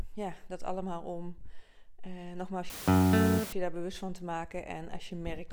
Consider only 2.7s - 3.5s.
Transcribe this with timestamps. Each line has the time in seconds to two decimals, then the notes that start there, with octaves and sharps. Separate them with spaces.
2.88 F#2
3.13 A3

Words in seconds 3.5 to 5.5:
je daar bewust van te maken. En als je merkt